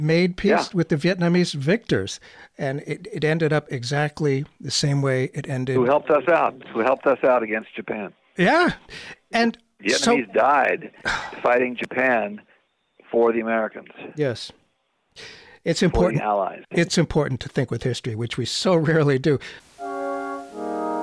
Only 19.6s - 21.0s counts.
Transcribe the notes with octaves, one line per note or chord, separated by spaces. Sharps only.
C#4 G4 C#5 F5
G3 A#3 D#4 G#4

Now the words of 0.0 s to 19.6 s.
made peace Yeah. with the Vietnamese victors, and it, it ended up exactly the same way it ended. Who helped us out? Who helped us out against Japan? Yeah, and so Vietnamese died fighting Japan for the Americans, yes, it's important. Allies. It's important to think with history, which we so rarely do.